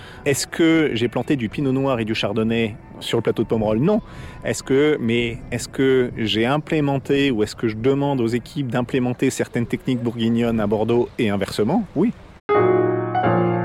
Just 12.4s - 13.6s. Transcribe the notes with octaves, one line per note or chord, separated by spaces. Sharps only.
G#4
A#2 F#3 D#4 F#4
F#5
A#2 F3 C#5 F5